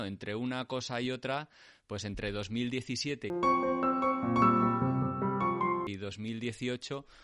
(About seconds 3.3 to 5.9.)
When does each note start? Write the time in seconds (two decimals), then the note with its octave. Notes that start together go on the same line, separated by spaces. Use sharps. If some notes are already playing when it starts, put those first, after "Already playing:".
Already playing: F3
3.43 C4 C#6
3.63 C4
3.83 C4 E6
4.02 C4 C#6
4.22 A#2
4.36 C#6
4.42 G3 E6
4.62 G3
4.82 C3
5.02 C3
5.22 G3
5.40 F3 C#6
5.61 F3 C6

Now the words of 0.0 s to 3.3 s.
entre una cosa y otra, pues entre 2017